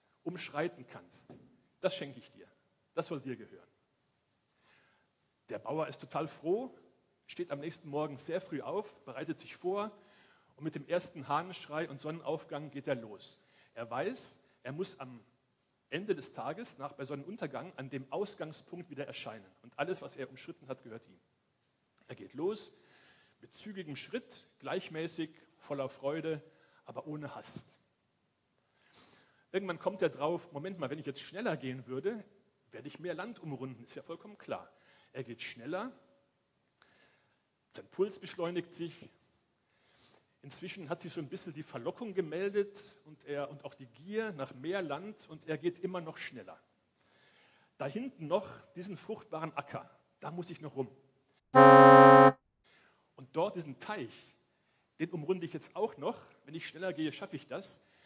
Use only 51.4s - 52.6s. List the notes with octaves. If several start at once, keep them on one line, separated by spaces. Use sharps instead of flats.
C#3 C4